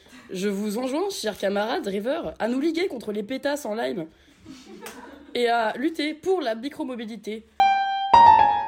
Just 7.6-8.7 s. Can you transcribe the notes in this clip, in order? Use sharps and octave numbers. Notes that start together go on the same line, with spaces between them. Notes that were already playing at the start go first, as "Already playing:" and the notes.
Already playing: G5
A#5
A5
G#5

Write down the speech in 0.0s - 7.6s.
je vous enjoins, chers camarades rêveurs, à nous liguer contre les pétasses en lime et à lutter pour la micromobilité.